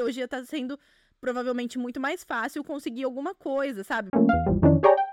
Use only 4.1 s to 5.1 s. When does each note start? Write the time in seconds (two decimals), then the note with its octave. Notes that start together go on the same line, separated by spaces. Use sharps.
4.13 F3 A3 A#3 C#4
4.29 E2 F5
4.46 G#1 E2 F3 G3
4.62 F2 D#3 E3 C#4 D4
4.83 G4 G#4 C#5 D5 G5 A#5
4.97 G5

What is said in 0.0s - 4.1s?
Hoje ia estar tá sendo provavelmente muito mais fácil conseguir alguma coisa, sabe?